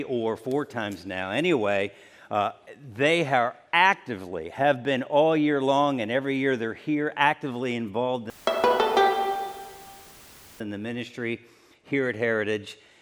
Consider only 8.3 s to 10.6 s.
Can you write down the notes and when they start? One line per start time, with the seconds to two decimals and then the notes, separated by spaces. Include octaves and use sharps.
8.47 E5
8.64 B4
8.80 A4
8.97 G4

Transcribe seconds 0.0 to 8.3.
or four times now. Anyway, uh, they are actively have been all year long, and every year they're here actively involved